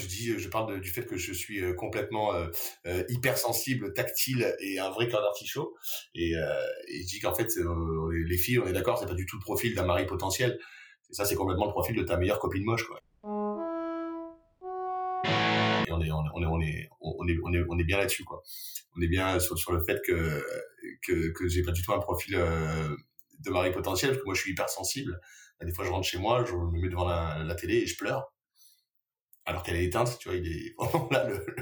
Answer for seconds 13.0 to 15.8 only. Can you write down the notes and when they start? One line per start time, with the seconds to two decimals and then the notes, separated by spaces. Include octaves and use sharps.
13.24 G#3
13.56 E4
14.64 F#4
15.25 A2 E3 F#3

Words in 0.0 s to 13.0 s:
Je dis, je parle du fait que je suis complètement euh, hypersensible, tactile et un vrai cœur d'artichaut. Et, et je dis qu'en fait, les filles, on est d'accord, c'est pas du tout le profil d'un mari potentiel ça c'est complètement le profil de ta meilleure copine moche quoi.